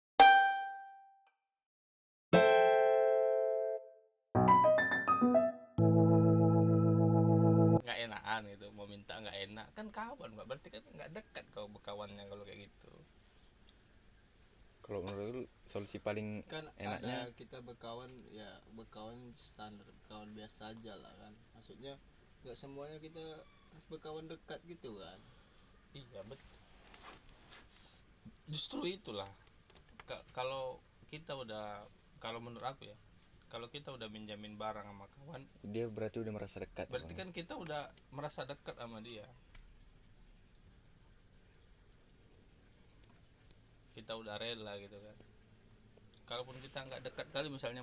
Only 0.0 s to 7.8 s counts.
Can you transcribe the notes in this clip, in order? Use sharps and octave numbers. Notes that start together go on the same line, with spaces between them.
G5
A4 C5 E5 G5
B1
B5
D#5
A6
A6
D#6
B3
E5
A2 E3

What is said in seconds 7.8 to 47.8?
nggak enakan gitu mau minta nggak enak kan kawan Mbak. berarti kan nggak dekat kau berkawannya kalau kayak gitu. Kalau menurut lu solusi paling kan enaknya? ada kita berkawan ya berkawan standar kawan biasa aja lah kan. Maksudnya nggak semuanya kita harus berkawan dekat gitu kan. Iya betul justru itulah. Ka- kalau kita udah kalau menurut aku ya kalau kita udah minjamin barang sama kawan dia berarti udah merasa dekat berarti Bang. kan kita udah merasa dekat sama dia. Kita udah rela gitu kan. Kalaupun kita nggak dekat kali misalnya